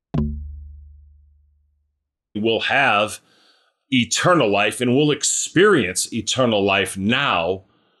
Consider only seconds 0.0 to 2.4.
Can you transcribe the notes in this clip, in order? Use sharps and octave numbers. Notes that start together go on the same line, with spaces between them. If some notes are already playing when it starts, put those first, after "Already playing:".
G1 D2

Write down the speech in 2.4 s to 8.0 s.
will have eternal life and we'll experience eternal life now